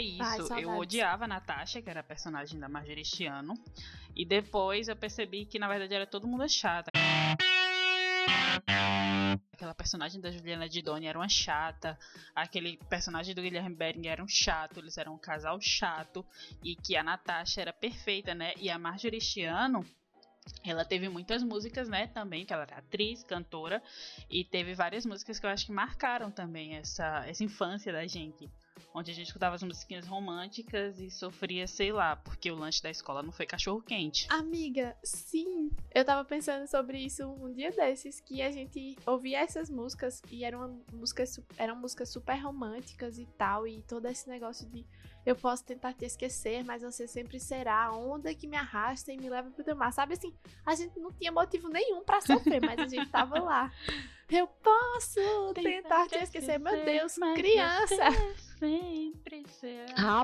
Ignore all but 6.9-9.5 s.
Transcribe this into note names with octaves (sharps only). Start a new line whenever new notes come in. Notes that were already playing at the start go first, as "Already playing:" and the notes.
D#3 E5
F#4
F#3 C4
G2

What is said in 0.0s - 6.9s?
isso, Ai, eu odiava a Natasha, que era a personagem da Marjorie este ano. E depois eu percebi que na verdade era todo mundo chata.